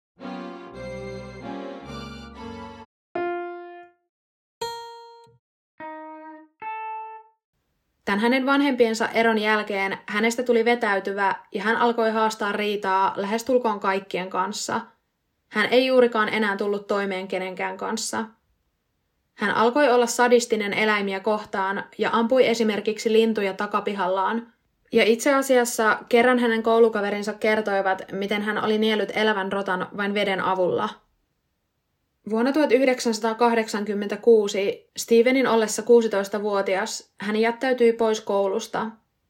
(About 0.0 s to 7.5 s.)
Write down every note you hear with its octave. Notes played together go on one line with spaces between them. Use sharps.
F#3 A#3 B3 C#4 F4 G4
B1 G3 C5 C7
G3 A#3 C4 C#4 F4
C#2 A#2 D6 F6 F#6
F#2 A#3 C#4 A4 B5
F4
A#4
D#4
A4